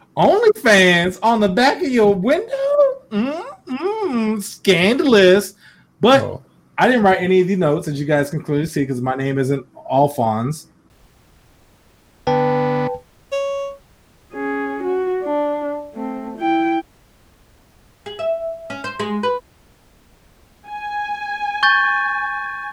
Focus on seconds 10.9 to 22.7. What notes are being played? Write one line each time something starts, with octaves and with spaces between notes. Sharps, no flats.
D3 B3 B4 G5 A5
C#5
C#4 G#4
F#4
D4
A3 C4
E4 G5
G#4
E5
C#4
C5
G#3
B4
G#5
C#6 G6 A6